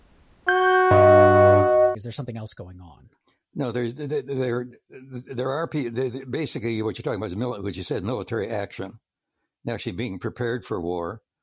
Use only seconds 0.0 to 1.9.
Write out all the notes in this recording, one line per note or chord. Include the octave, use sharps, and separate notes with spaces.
F#4 G6
G2 D#5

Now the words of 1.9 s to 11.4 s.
Is there something else going on? No, there, there, there are people. Basically, what you're talking about is what you said, military action, actually being prepared for war